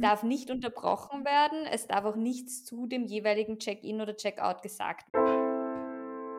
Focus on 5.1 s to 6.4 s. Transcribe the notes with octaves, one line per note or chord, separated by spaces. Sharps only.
C4 E4 A4 C5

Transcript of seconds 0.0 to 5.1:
darf nicht unterbrochen werden, es darf auch nichts zu dem jeweiligen Check-in oder Check-out gesagt